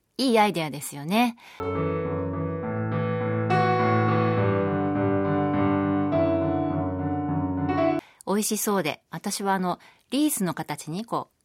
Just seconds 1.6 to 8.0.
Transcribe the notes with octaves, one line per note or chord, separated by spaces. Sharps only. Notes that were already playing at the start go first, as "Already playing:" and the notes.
Already playing: F#2 A4
E3
F#2
E3
A2
E3
A2
E3 F#4
A2
E3
G2
D3
G2
D3
G2
D3
F#2 E4
D3
F#2
D3
F#2
D3
F#4
E4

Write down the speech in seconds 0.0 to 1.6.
いいアイデアですよね。